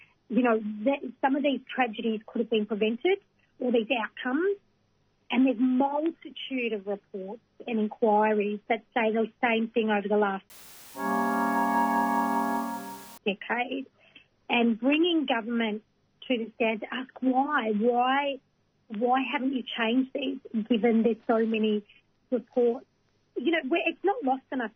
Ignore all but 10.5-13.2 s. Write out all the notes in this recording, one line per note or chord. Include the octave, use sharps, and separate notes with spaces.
C3 G3 A#3 C#4 C#5 A#5